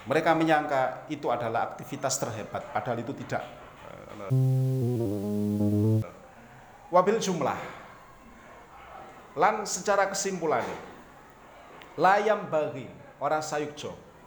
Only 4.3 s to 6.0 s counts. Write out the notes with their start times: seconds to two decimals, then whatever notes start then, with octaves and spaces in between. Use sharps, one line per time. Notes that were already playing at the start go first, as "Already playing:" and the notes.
Already playing: C3
4.82 A#2
4.87 B2
4.96 A2
5.00 A#2
5.05 G2
5.11 G#2
5.18 G2
5.23 G#2
5.60 G#2
5.72 G#2
5.84 A2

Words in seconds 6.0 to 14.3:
Wabil jumlah lan secara kesimpulan layam bagi orang sayukjo